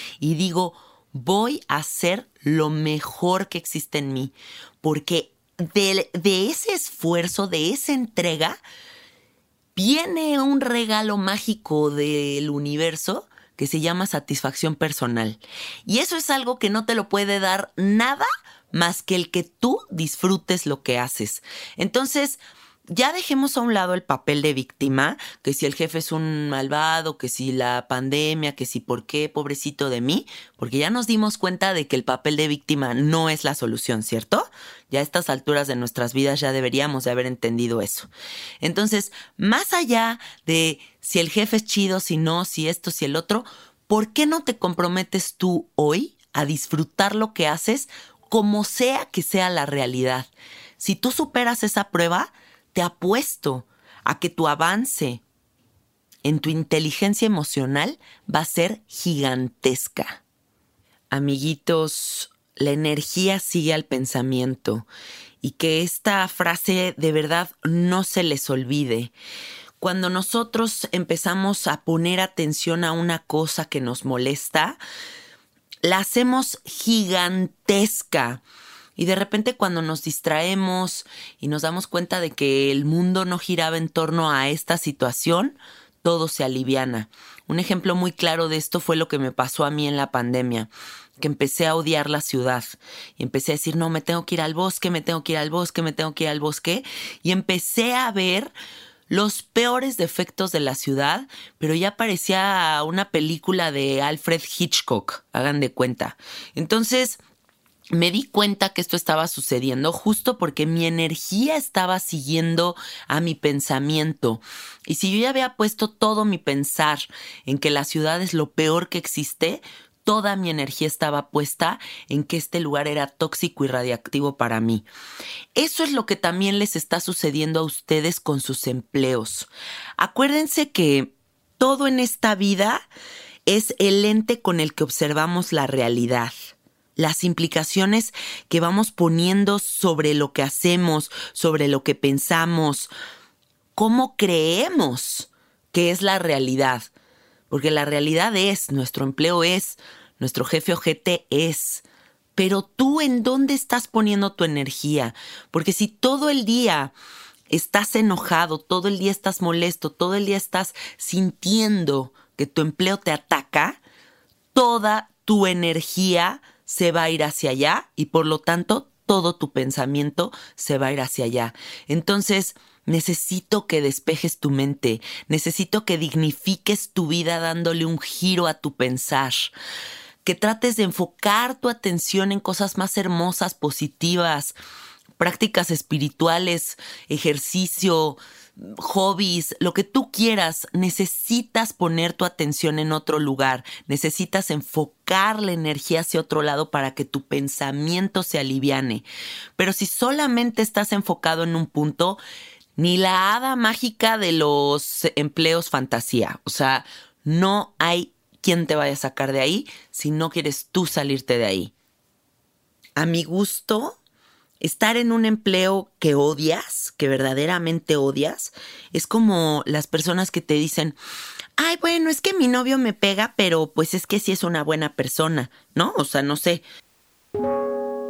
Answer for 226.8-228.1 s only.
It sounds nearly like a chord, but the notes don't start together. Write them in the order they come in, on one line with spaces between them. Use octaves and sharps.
G#4 B3 C#5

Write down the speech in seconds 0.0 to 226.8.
y digo, voy a hacer lo mejor que existe en mí, porque de, de ese esfuerzo, de esa entrega, viene un regalo mágico del universo que se llama satisfacción personal. Y eso es algo que no te lo puede dar nada más que el que tú disfrutes lo que haces. Entonces, ya dejemos a un lado el papel de víctima, que si el jefe es un malvado, que si la pandemia, que si por qué, pobrecito de mí, porque ya nos dimos cuenta de que el papel de víctima no es la solución, ¿cierto? Ya a estas alturas de nuestras vidas ya deberíamos de haber entendido eso. Entonces, más allá de si el jefe es chido, si no, si esto, si el otro, ¿por qué no te comprometes tú hoy a disfrutar lo que haces como sea que sea la realidad? Si tú superas esa prueba, te apuesto a que tu avance en tu inteligencia emocional va a ser gigantesca. Amiguitos, la energía sigue al pensamiento y que esta frase de verdad no se les olvide. Cuando nosotros empezamos a poner atención a una cosa que nos molesta, la hacemos gigantesca y de repente cuando nos distraemos y nos damos cuenta de que el mundo no giraba en torno a esta situación, todo se aliviana. Un ejemplo muy claro de esto fue lo que me pasó a mí en la pandemia, que empecé a odiar la ciudad y empecé a decir, no, me tengo que ir al bosque, me tengo que ir al bosque, me tengo que ir al bosque, y empecé a ver los peores defectos de la ciudad, pero ya parecía una película de Alfred Hitchcock, hagan de cuenta. Entonces, me di cuenta que esto estaba sucediendo justo porque mi energía estaba siguiendo a mi pensamiento. Y si yo ya había puesto todo mi pensar en que la ciudad es lo peor que existe, toda mi energía estaba puesta en que este lugar era tóxico y radiactivo para mí. Eso es lo que también les está sucediendo a ustedes con sus empleos. Acuérdense que todo en esta vida es el lente con el que observamos la realidad. Las implicaciones que vamos poniendo sobre lo que hacemos, sobre lo que pensamos, cómo creemos que es la realidad. Porque la realidad es, nuestro empleo es, nuestro jefe ojete es. Pero tú en dónde estás poniendo tu energía? Porque si todo el día estás enojado, todo el día estás molesto, todo el día estás sintiendo que tu empleo te ataca, toda tu energía se va a ir hacia allá y por lo tanto todo tu pensamiento se va a ir hacia allá. Entonces, necesito que despejes tu mente, necesito que dignifiques tu vida dándole un giro a tu pensar, que trates de enfocar tu atención en cosas más hermosas, positivas, prácticas espirituales, ejercicio, hobbies, lo que tú quieras, necesitas poner tu atención en otro lugar, necesitas enfocar la energía hacia otro lado para que tu pensamiento se aliviane. Pero si solamente estás enfocado en un punto, ni la hada mágica de los empleos fantasía, o sea, no hay quien te vaya a sacar de ahí si no quieres tú salirte de ahí. A mi gusto, estar en un empleo que odias, que verdaderamente odias, es como las personas que te dicen, ay, bueno, es que mi novio me pega, pero pues es que sí es una buena persona, ¿no? O sea, no sé,